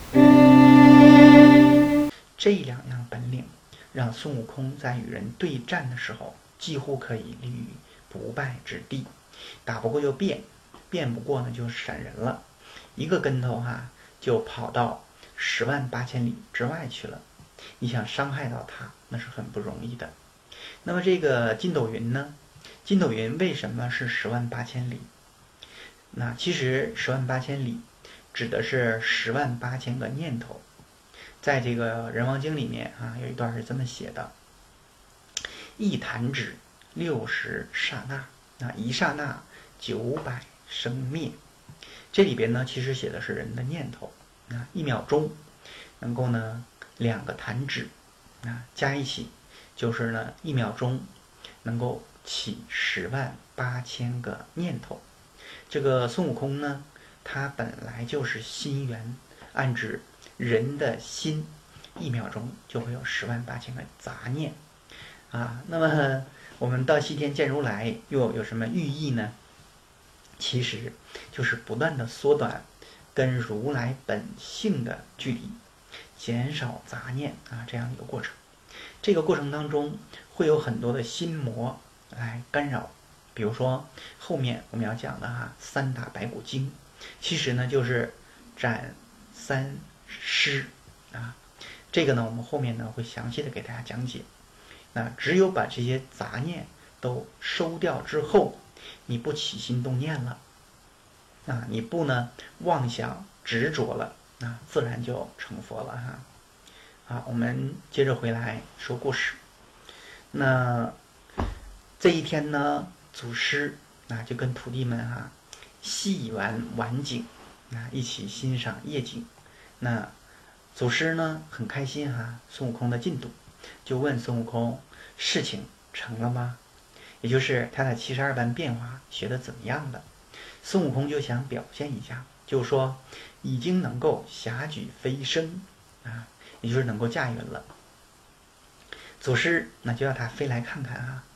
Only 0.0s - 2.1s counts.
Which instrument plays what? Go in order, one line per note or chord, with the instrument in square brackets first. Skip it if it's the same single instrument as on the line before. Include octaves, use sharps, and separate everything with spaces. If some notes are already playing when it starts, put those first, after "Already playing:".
[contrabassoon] C3 [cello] D4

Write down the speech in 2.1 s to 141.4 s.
这两样本领，让孙悟空在与人对战的时候。几乎可以立于不败之地，打不过就变，变不过呢就闪人了，一个跟头哈就跑到十万八千里之外去了。你想伤害到他，那是很不容易的。那么这个筋斗云呢？筋斗云为什么是十万八千里？那其实十万八千里指的是十万八千个念头，在这个人王经里面啊有一段是这么写的。一弹指，六十刹那，那一刹那九百生灭。这里边呢，其实写的是人的念头啊，一秒钟能够呢两个弹指啊加一起，就是呢一秒钟能够起十万八千个念头。这个孙悟空呢，它本来就是心源，暗指人的心，一秒钟就会有十万八千个杂念。啊，那么我们到西天见如来又有什么寓意呢？其实就是不断的缩短跟如来本性的距离，减少杂念啊，这样一个过程。这个过程当中会有很多的心魔来干扰，比如说后面我们要讲的哈三打白骨精，其实呢就是斩三尸啊。这个呢我们后面呢会详细的给大家讲解。那只有把这些杂念都收掉之后，你不起心动念了，啊，你不呢妄想执着了，啊，自然就成佛了哈。好，我们接着回来说故事。那这一天呢，祖师啊就跟徒弟们哈戏玩晚景，啊一起欣赏夜景。那祖师呢很开心哈，孙悟空的进度，就问孙悟空事情成了吗？也就是他的七十二般变化学的怎么样了？孙悟空就想表现一下，就说已经能够霞举飞升啊，也就是能够驾云了。祖师那就要他飞来看看啊！